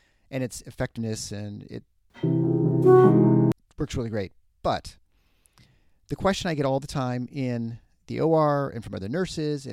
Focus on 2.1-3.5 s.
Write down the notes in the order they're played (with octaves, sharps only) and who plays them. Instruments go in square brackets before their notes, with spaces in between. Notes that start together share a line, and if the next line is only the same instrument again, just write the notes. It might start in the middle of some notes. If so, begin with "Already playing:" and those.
[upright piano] C3 E3
C#2
C3 E3
[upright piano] C3 [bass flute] F#4
[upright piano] E3 G#3 D#4
C3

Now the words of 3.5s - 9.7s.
works really great. But the question I get all the time in the OR and from other nurses, and